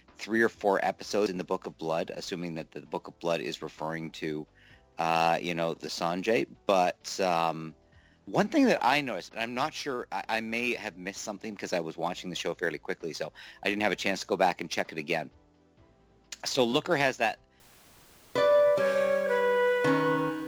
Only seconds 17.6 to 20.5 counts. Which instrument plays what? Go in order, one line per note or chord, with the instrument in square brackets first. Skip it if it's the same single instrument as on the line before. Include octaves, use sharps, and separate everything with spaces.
[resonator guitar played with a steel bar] B4 D5
[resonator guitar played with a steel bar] G3 [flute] C#5
[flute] B4
[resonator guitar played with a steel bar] D#3 C#4